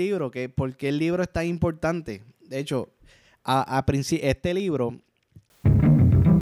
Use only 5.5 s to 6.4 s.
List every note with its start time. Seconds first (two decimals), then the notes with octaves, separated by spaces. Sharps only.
5.65 G1 D2 G#2 C#3
5.83 D3 D#3 F#3 A#3
5.99 F2 B2
6.12 B1 F#2 C3
6.25 D1 E3 F3 G3